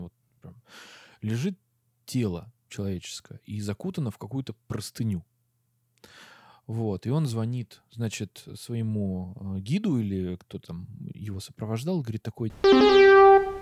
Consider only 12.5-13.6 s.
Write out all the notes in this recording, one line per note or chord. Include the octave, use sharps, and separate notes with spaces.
G4
C4
G#4
G4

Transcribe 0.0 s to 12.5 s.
вот прям, лежит тело человеческое и закутано в какую-то простыню. Вот, и он звонит, значит, своему э, гиду или кто там его сопровождал, говорит, такое